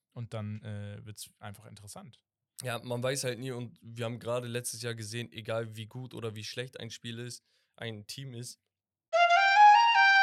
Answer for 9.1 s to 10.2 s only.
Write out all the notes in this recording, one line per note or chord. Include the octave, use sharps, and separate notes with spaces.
E5
F5
F5
G5
G#5
A#5
G5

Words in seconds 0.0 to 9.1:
Und dann äh, wird es einfach interessant. Ja, man weiß halt nie und wir haben gerade letztes Jahr gesehen, egal wie gut oder wie schlecht ein Spiel ist, ein Team ist,